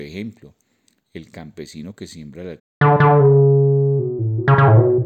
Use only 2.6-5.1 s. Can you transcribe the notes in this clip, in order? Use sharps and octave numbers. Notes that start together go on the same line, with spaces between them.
D3
D3
C#3
B2
A2
B2
C#3
C#3
A2
B2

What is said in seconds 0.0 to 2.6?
ejemplo, el campesino que siembra la